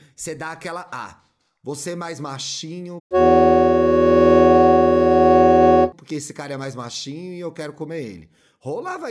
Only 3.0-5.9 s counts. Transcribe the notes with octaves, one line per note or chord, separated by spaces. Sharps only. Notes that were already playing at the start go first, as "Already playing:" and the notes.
E2 F#4 C#5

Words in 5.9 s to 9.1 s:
porque esse cara é mais machinho e eu quero comer ele. Rolava